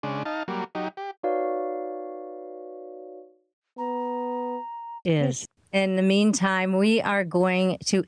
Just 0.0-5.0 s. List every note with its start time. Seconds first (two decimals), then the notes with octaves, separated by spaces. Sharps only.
0.03 C#3 G#3 D4
0.25 D#4 F5 A5
0.48 F#3 G3 A#3
0.75 F#3 D#4 G4
0.97 G4
1.23 D#4 F#4 B4 C#5 D5 F5
3.78 B3 A#5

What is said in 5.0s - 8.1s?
is. In the meantime, we are going to